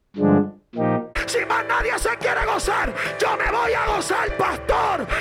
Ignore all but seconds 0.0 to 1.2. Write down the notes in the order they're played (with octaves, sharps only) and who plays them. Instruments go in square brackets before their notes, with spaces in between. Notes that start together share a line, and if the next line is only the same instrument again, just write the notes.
[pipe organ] G2 D3 F3 G#3 D4
A#2 F3 A#3 D#4 G4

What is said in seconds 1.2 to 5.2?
Si más nadie se quiere gozar, yo me voy a gozar, pastor.